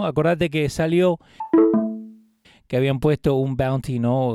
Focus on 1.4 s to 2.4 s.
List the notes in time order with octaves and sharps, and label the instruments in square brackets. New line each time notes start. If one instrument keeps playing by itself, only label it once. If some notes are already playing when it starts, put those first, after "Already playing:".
Already playing: [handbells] A5
E4 A4
A3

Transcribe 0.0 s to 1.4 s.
Acordate que salió